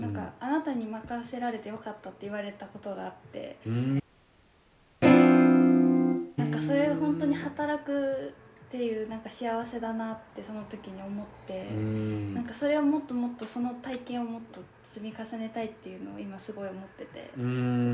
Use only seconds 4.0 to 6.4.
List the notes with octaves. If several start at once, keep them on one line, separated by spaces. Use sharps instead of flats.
F3 B3 C4 D4 E4